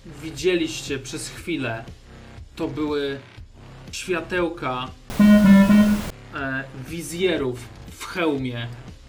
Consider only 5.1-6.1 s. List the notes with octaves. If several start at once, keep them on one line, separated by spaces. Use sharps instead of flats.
G#3
G3
G#3